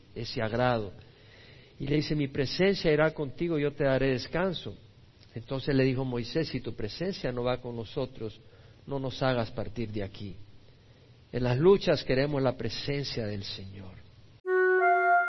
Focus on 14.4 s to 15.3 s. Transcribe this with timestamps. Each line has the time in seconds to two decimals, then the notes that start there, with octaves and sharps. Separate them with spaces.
14.47 F#4
14.81 F5